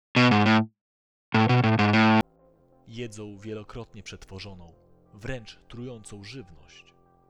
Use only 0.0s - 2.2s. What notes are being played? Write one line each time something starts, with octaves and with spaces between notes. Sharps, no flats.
B2
G#2
A2
A2
B2
A2
G#2
A2